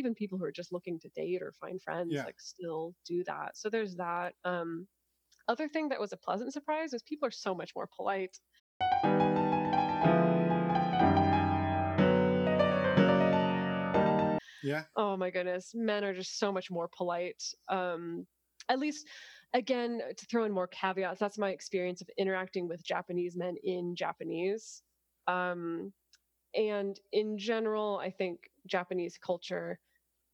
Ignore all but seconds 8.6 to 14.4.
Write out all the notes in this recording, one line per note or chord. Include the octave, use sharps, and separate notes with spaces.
F#5
G5
D#3 G3 B3 G#5
G#5
A5
G#5
A5
G5
G#5
A5
D3 F3 G#3 B3 E4 G#5
G#5
G#5
G5
F#5
F#2 D#3 G3 G5
G5
G#5
D3 F#3 B3
D#5
D5
C#5
C5
C#3 F#3 A#3
D5
D#5
A5
D#3 G3 A#3 D#4 A5
A5
A5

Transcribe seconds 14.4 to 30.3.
Yeah. Oh my goodness men are just so much more polite um at least again to throw in more caveats that's my experience of interacting with japanese men in japanese um and in general i think japanese culture